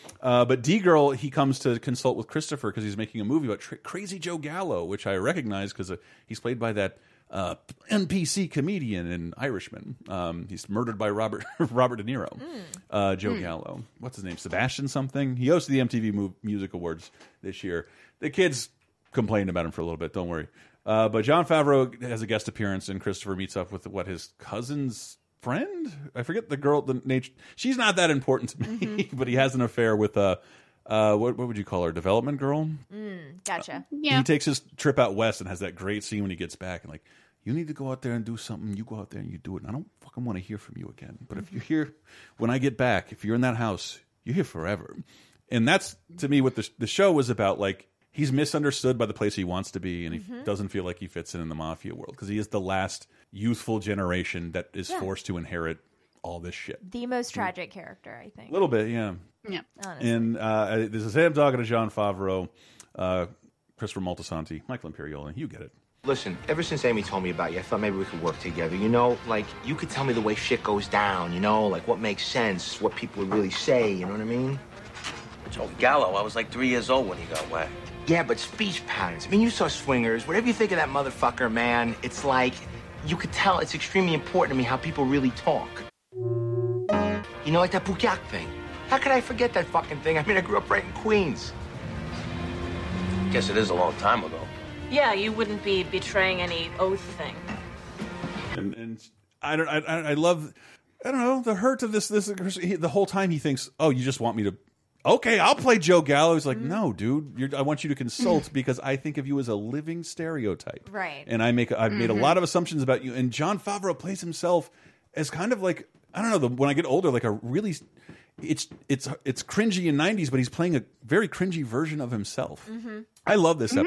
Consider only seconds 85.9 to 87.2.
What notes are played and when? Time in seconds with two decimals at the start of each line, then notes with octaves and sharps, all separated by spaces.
86.15 A#2 F#4
86.52 F#4
86.89 F#2 G#3 G#4 D#5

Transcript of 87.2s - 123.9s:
You know, like that Bukak thing. How could I forget that fucking thing? I mean, I grew up right in Queens. Guess it is a long time ago. Yeah, you wouldn't be betraying any oath thing. and and I don't I, I love I don't know the hurt of this this he, the whole time he thinks oh you just want me to okay I'll play Joe Gallo he's like no dude you're, I want you to consult because I think of you as a living stereotype Right. and I make I've made a Mhm. lot of assumptions about you and Jon Favreau plays himself as kind of like I don't know the, when I get older like a really it's it's it's cringy in 90s but he's playing a very cringy version of himself Mhm. I love this Mhm.